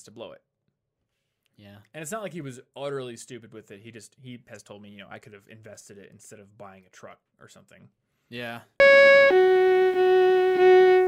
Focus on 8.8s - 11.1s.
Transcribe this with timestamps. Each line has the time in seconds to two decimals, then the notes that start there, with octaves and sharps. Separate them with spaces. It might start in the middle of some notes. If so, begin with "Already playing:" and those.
Already playing: C#5
9.33 F#4
9.96 F#4
10.58 F#4